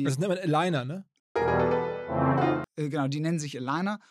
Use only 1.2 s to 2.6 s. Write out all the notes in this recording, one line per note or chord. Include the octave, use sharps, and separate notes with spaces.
E2 B2 G3 G#4 A#4
G#4 A#4
A4 B4
A4 B4
F2 C#3 E3 A3 C4
F#4
D#4 F4